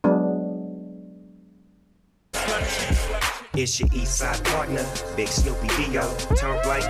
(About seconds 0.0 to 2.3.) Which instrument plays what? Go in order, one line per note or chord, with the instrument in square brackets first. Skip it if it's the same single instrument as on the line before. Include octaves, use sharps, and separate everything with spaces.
[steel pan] F#3 G#3 B3 D4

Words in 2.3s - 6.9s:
slap, chicken slap. It's your east side partner, Big Snoopy Dio. Turn like